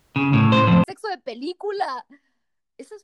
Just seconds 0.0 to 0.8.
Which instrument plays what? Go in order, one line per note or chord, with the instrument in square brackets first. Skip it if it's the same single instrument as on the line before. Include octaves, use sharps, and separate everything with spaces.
[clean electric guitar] C#3
A2
C5
F2